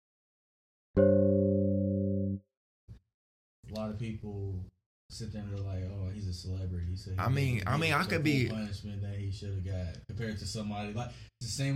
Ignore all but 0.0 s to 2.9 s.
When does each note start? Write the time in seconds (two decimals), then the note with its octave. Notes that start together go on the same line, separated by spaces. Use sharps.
0.97 G2 G4 C5 C#5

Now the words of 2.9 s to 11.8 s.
a lot of people sit there and they're like, "Oh, he's a celebrity." So I mean- I mean, I could be- punishment that he should have got compared to somebody like it's the same